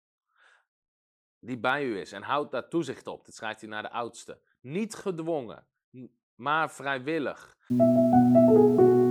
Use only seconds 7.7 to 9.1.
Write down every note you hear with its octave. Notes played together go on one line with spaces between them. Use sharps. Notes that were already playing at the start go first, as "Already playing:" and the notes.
Already playing: B2
E5
E5
B2 F#5
E5
A4
G#4
B2 F#4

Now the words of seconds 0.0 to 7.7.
die bij u is, en houd daar toezicht op. Dit schrijft hij naar de oudste. Niet gedwongen, maar vrijwillig.